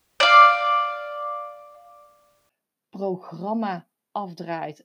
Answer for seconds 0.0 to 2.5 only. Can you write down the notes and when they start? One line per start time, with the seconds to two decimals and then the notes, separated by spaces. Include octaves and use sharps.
0.20 D5 F5